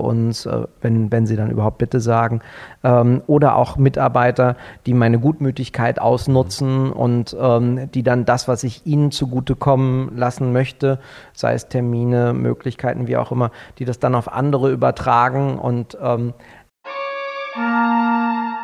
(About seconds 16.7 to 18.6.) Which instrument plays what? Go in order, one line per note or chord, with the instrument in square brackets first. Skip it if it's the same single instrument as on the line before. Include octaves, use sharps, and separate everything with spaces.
[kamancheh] C#5 D6
[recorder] A#3 [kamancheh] A5 A#5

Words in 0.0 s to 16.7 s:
uns, äh, wenn, wenn sie dann überhaupt bitte sagen. Ähm, oder auch Mitarbeiter, die meine Gutmütigkeit ausnutzen und ähm, die dann das, was ich ihnen zugutekommen lassen möchte, sei es Termine, Möglichkeiten, wie auch immer, die das dann auf andere übertragen und ähm,